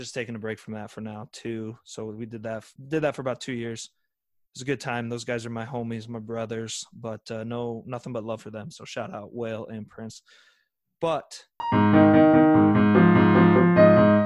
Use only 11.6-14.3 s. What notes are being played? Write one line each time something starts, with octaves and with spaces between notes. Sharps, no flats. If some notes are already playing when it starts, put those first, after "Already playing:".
Already playing: A#5
G#2
D#3
D#3
D#3
G#2
G#2
F3
G#2
F3
F3
G#2 D#5
G#2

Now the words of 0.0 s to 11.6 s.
of just taking a break from that for now too. So we did that did that for about two years. It was a good time. Those guys are my homies, my brothers, but uh, no, nothing but love for them. So shout out Whale and Prince. But